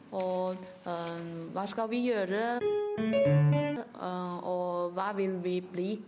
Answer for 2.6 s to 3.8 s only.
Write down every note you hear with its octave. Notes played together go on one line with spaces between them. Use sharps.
G#4
A3
C#5
D3
D4